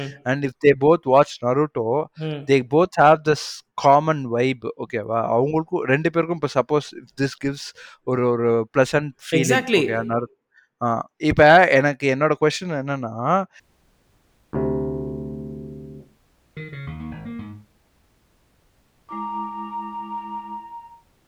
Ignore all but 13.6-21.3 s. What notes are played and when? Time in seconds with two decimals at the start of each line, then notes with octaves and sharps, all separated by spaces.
14.53 D2 C3
16.57 D#3
16.72 C#3
16.87 D#2
17.00 D#2
17.11 G#1
17.25 A#3
17.39 G#2
19.09 G#3 E4 A#5 D6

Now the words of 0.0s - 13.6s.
And if they both watch Naruto they both have this common vibe ஓகேவா அவங்களுக்கும் ரெண்டு பேருக்கும் இப்போ சப்போஸ் திஸ் கிவ்ஸ் ஒரு ஒரு ப்ளசன்ட் ஃபீலிங் இப்போ எனக்கு என்னோட கொஸ்டின் என்னன்னா